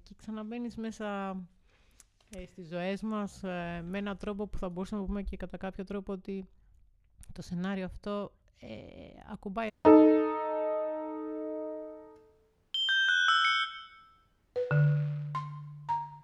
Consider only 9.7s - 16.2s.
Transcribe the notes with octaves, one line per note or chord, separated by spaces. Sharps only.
D#4 A4
G7
G6
F#6
E6
C#7
B4
D3
C6
A#5